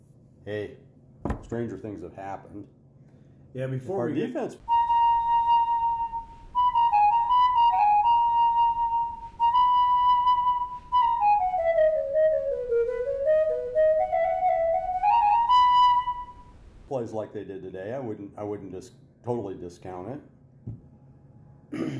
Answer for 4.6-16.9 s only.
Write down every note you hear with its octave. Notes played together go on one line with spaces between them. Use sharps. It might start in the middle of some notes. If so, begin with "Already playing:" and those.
A#5
A#5
B5
A#5
G#5
A#5
B5
A#5
F#5
G#5
A#5
A#5
B5
B5
A#5
G#5
F#5
E5
D#5
C#5
D#5
C#5
B4
A#4
B4
C#5
D#5
B4
D#5
F#5
E5
F#5
F#5
E5
F#5
F#5
G#5
A#5
G#5
A#5
B5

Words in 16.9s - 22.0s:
plays like they did today, I wouldn't I wouldn't just totally discount it.